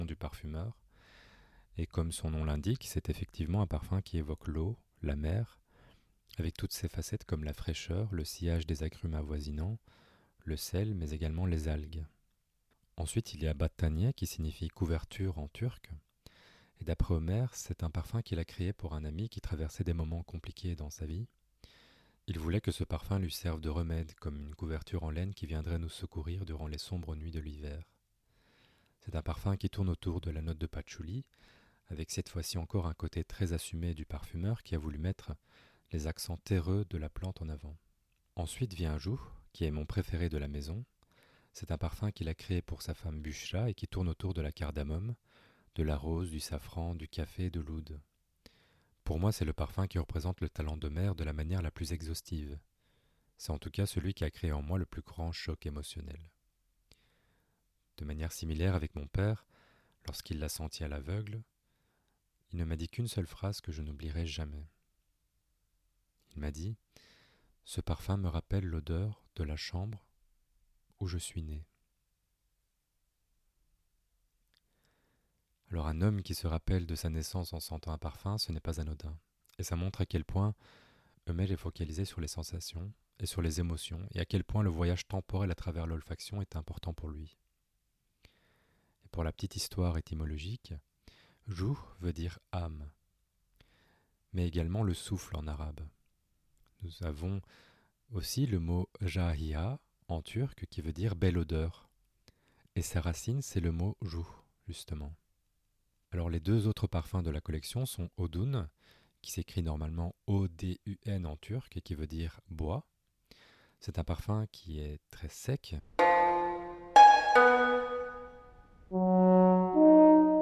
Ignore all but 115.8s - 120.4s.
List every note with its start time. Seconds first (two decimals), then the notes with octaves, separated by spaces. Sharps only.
115.99 F3
116.96 G#5
117.35 B3
118.94 F#3
119.76 D#4